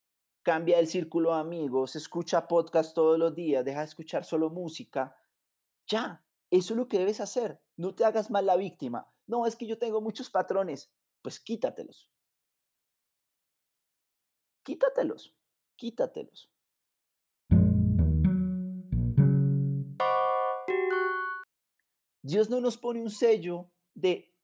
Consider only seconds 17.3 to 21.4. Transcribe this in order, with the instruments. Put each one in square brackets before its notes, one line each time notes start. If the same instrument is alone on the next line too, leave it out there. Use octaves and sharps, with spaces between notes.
[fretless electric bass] A#1 F#2 F3 G#3
D#2
F#3
A#1
C#3 F#3
[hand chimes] C5 D#5 F#5 B5 C#6 D6
F#4 G4
C#6 F#6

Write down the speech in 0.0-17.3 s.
cambia el círculo de amigos, escucha podcast todos los días, deja de escuchar solo música. Ya, eso es lo que debes hacer. No te hagas mal la víctima. No, es que yo tengo muchos patrones. Pues quítatelos quítatelos, quítatelos.